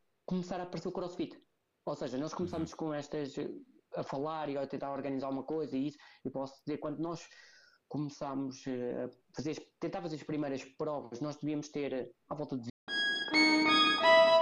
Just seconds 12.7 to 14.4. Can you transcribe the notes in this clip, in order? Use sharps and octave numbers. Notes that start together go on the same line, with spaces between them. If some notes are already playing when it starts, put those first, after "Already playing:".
G#6
D#4 C#7
D#6 G#6
E5 B5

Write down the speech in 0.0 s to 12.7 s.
começar a aparecer o crossfit. Ou seja, nós começamos com estas eh, a falar e a tentar organizar uma coisa e isso, e posso dizer, quando nós começámos eh, a fazer, tentar fazer as primeiras provas, nós devíamos ter à volta de